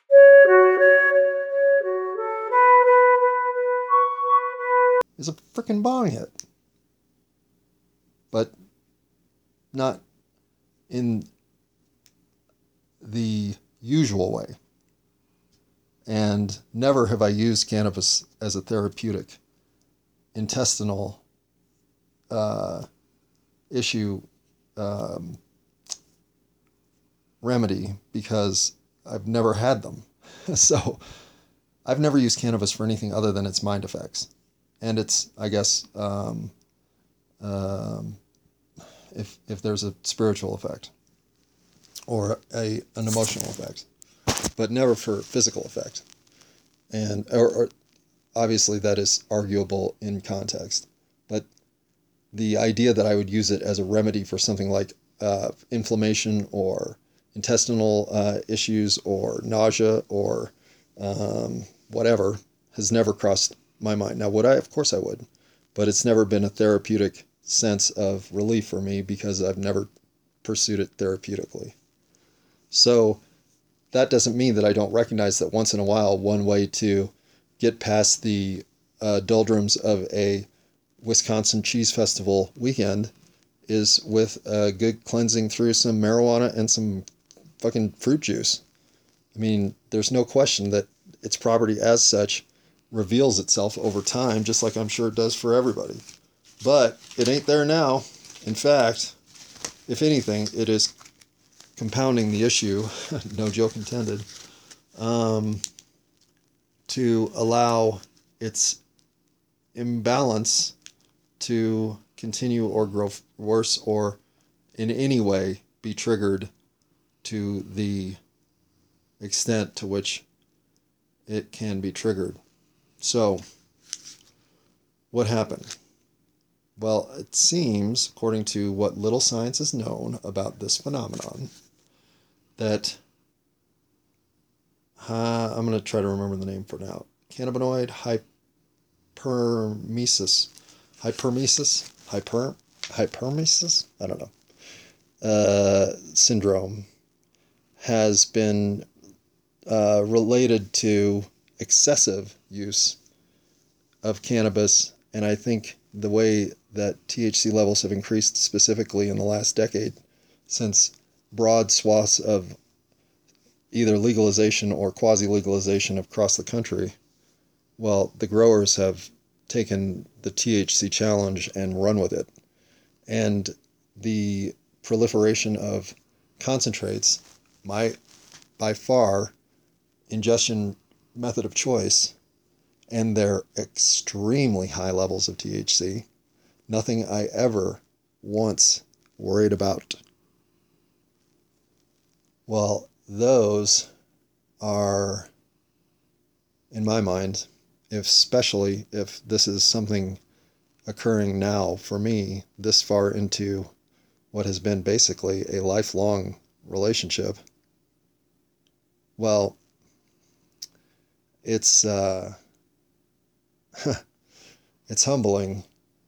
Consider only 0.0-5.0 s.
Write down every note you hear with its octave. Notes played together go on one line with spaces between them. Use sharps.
C#5
F#4
C#5
C#5
C#5
F#4
A4
B4
B4
B4
B4
C#6
B4
B4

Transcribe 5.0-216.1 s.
is a freaking bong hit. But not in the usual way. And never have I used cannabis as a therapeutic intestinal uh, issue um, remedy because I've never had them. so I've never used cannabis for anything other than its mind effects. And it's, I guess, um, um, if, if there's a spiritual effect or a, an emotional effect, but never for physical effect. And, or, or obviously that is arguable in context, but the idea that I would use it as a remedy for something like uh, inflammation or intestinal uh, issues or nausea or um, whatever has never crossed my mind. Now, would I? Of course I would, but it's never been a therapeutic sense of relief for me because I've never pursued it therapeutically. So that doesn't mean that I don't recognize that once in a while, one way to get past the uh, doldrums of a Wisconsin Cheese Festival weekend is with a good cleansing through some marijuana and some fucking fruit juice. I mean, there's no question that its property as such reveals itself over time, just like I'm sure it does for everybody. But it ain't there now. In fact, if anything, it is compounding the issue, no joke intended, um, to allow its imbalance to continue or grow worse or in any way be triggered to the extent to which it can be triggered. So, what happened? Well, it seems, according to what little science is known about this phenomenon, that uh, I'm going to try to remember the name for now. Cannabinoid hypermesis, hypermesis, hyper, hypermesis. I don't know. Uh, syndrome has been uh, related to excessive use of cannabis, and I think the way that THC levels have increased specifically in the last decade, since broad swaths of either legalization or quasi legalization across the country, well, the growers have taken the THC challenge and run with it. And the proliferation of concentrates, my by far ingestion method of choice, and their extremely high levels of THC, nothing I ever once worried about. Well, those are, in my mind, especially if this is something occurring now for me this far into what has been basically a lifelong relationship. Well, it's uh, it's humbling,